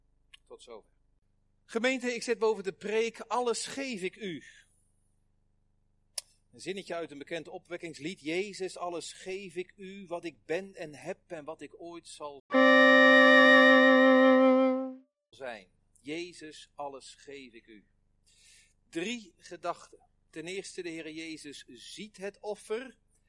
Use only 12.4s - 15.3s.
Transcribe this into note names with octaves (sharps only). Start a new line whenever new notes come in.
C4 D5 A#6